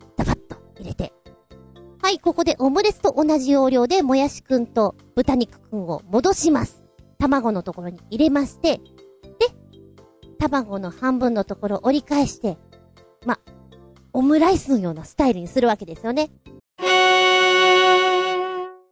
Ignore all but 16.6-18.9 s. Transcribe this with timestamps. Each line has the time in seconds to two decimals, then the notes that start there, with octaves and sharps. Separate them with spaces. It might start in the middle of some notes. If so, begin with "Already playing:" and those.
16.82 F#4 C#5 F#5